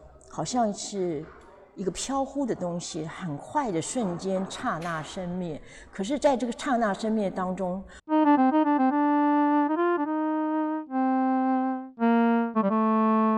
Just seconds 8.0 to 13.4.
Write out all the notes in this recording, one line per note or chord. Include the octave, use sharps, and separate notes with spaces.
D#4
D4
C4
D#4
D4
C4
D4
D#4
F4
D4
D#4
C4
A#3
A3
G3
A3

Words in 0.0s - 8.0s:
好像是。一个飘忽的东西，很快的瞬间，刹那生灭。可是，在这个刹那生灭当中，